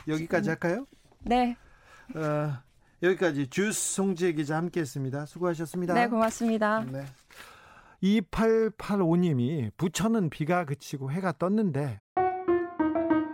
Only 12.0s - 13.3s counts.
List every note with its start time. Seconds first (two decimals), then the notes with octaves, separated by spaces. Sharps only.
12.17 F#4
12.48 F4
12.79 D#4
12.95 E4
13.10 D#4